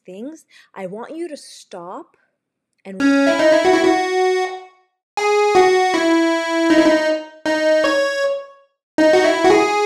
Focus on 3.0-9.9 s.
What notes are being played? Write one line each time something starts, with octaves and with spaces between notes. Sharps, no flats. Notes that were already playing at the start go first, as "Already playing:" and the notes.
Already playing: C#4
E4
D#4
E4
F#4
E4
F#4
G#4
F#4
E4
D#4
E4
D#4
D#4
C#5
D#4
F#4
E4
F#4
G#4